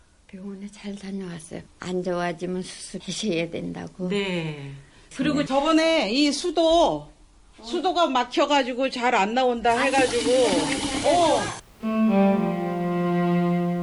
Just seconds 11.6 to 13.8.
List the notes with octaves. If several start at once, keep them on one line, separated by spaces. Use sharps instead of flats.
A3
G3
F3